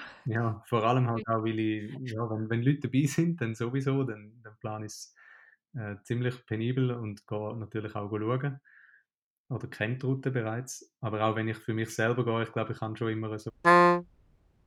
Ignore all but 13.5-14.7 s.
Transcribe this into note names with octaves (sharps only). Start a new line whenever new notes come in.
F3